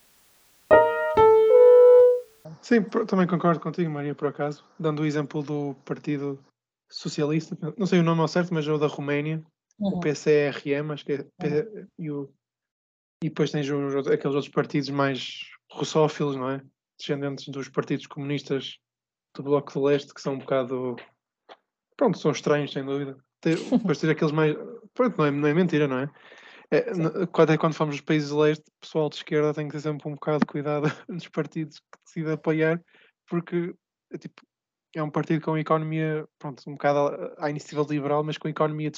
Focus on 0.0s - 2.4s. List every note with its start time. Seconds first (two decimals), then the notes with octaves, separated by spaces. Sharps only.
0.71 A#4 D#5
1.17 A4
1.51 B4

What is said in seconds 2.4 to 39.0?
Sim, também concordo contigo, Maria, por acaso. Dando o exemplo do Partido Socialista, não sei o nome ao certo, mas é o da Roménia, uhum. o PCRM, acho que é, uhum. e, o, e depois tens os, aqueles outros partidos mais russófilos, não é? Descendentes dos partidos comunistas do Bloco de Leste, que são um bocado. Pronto, são estranhos, sem dúvida. Depois tens aqueles mais. Pronto, não é, não é mentira, não é? É, quando, é quando fomos os países de leste, o pessoal de esquerda tem que ter sempre um bocado de cuidado nos partidos que decide apoiar, porque é, tipo, é um partido com economia, pronto, um bocado à iniciativa liberal, mas com economia de